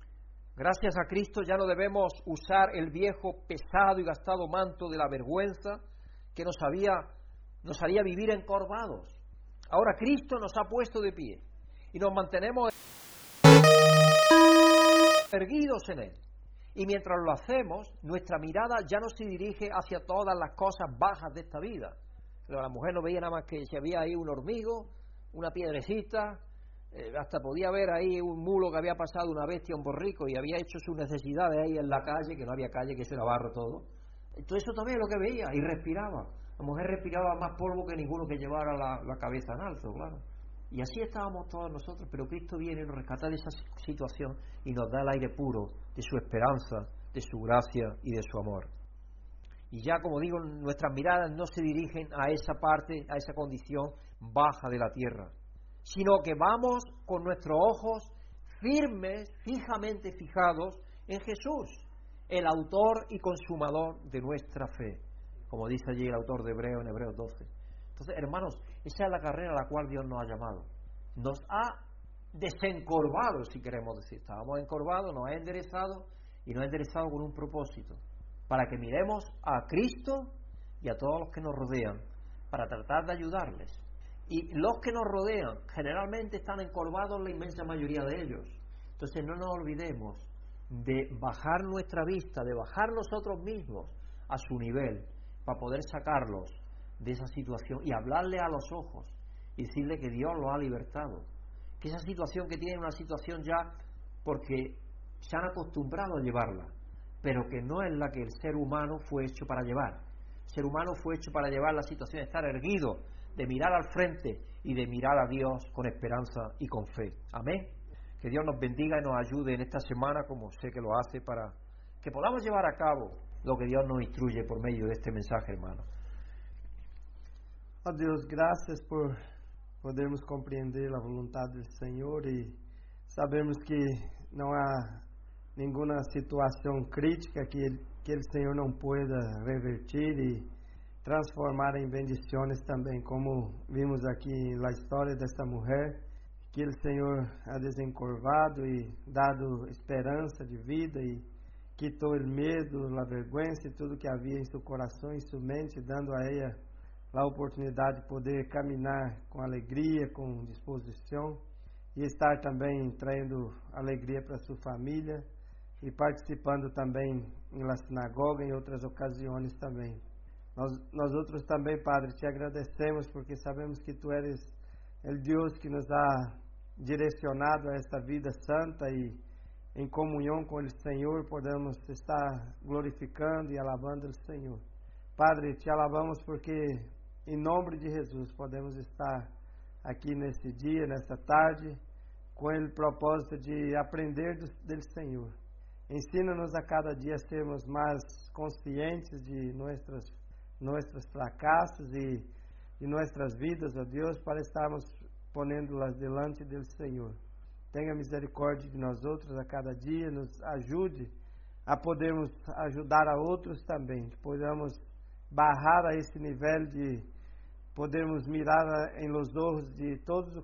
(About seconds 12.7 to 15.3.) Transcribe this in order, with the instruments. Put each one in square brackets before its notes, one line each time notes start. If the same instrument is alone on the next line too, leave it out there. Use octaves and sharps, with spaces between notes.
[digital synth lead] D#3 [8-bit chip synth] C#4 A4 B4
[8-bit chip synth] D#5
[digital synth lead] E4